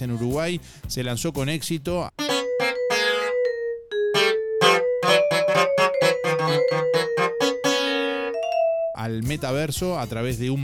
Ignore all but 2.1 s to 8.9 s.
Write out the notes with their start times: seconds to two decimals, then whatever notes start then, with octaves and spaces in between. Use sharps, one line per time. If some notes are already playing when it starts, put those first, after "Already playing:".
2.19 D4
2.29 B3 C#4 B4
2.60 A#3 C4
2.75 B4
2.90 G#3 A#3
3.21 B4
3.45 A#4
3.92 G#4
4.14 G3 A3 A4
4.61 F3 G3 B4
5.03 F3
5.08 E3 F#3 D5
5.31 E3 F#3
5.48 F#3
5.55 F3 G3 C#5
5.78 F#3 G#3
5.94 C5
6.01 E3 F#3 B4
6.24 D#3 F3
6.39 D#3
6.47 D3 E3 B4
6.58 C5
6.68 D#3 F3 B4
6.94 E3 F#3 A#4
7.17 F3 G3
7.40 B3 C#4 B4
7.64 B3 C#4
7.87 A#4
8.34 E5
8.43 F5
8.52 E5